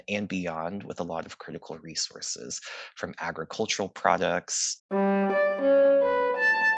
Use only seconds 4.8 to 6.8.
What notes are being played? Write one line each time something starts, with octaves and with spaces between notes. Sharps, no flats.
G3
D5
C#4
B4
A5